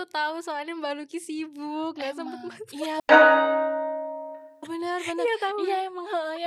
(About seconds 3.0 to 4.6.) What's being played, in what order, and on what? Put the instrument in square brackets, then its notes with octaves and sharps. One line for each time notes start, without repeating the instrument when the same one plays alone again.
[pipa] C#4 D#4 F#5 A#5